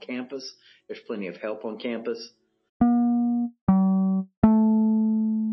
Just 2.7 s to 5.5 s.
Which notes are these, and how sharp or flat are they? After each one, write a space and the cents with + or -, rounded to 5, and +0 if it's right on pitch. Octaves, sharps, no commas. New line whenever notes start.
A#3 +45
G3 -45
A3 -10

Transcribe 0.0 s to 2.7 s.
campus. There's plenty of help on campus.